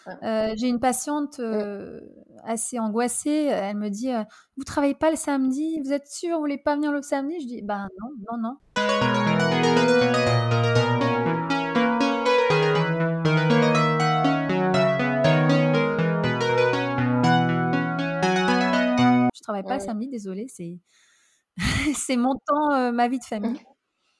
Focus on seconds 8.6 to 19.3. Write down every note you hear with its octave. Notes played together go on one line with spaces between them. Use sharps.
G#3 B4
C#5
B2 A#4
C#5
E3 A#4
F#5
B3 G#4
A#4
A#3 B4
B4
B2 C#5
D#5
A#2 D#5
A#2 A#4
A#4
B2 A#4
C#4
E3
C#4
A#3 B4
C#4
C#4 B4
A#4
D#3 G#4
A#4
E3 B4
E3
D#3 A#4
B4
A#3 C#5
D#5
D#3 E5
D#3 F#5
C#4
F#3
C#3 E5
B3
D#3 C#5
C#4
G#3 A#4
E3
B2 B4
A#4
B2
B4
C#4
B2
E3 F#5
E3
C#4
C#4
F#3 G#5
F#5
B3 G#5
E5
B3 D#5
B2 F#5